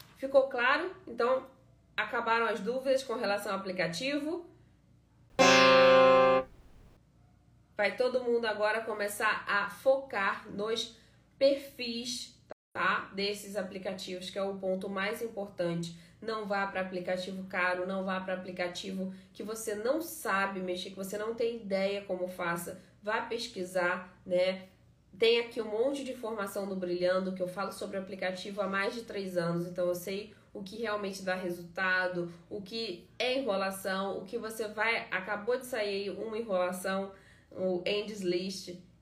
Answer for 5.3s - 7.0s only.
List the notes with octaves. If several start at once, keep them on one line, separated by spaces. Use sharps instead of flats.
C3 F#3 C4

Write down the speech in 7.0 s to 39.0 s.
Vai todo mundo agora começar a focar nos perfis tá? desses aplicativos, que é o ponto mais importante não vá para aplicativo caro, não vá para aplicativo que você não sabe mexer, que você não tem ideia como faça. Vá pesquisar, né? Tem aqui um monte de informação do Brilhando que eu falo sobre aplicativo há mais de três anos, então eu sei o que realmente dá resultado, o que é enrolação, o que você vai. Acabou de sair uma enrolação, o Endless List.